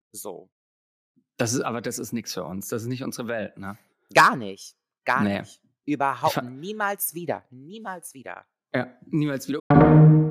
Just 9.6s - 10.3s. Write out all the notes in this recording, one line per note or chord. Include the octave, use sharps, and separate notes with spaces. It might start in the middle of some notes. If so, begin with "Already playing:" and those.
D3
E2
D#3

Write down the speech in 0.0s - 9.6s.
so. Das ist, aber das ist nichts für uns. Das ist nicht unsere Welt, ne? Gar nicht. Gar Nee. nicht. Überhaupt niemals wieder. Niemals wieder. Ja, niemals wieder.